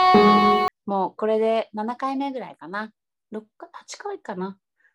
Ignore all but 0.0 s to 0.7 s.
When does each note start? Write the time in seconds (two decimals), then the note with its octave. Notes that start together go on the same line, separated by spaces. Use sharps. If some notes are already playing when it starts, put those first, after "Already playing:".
Already playing: F#4
0.14 G#3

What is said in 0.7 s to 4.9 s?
もうこれで7回目ぐらいかな。6回、8回かな。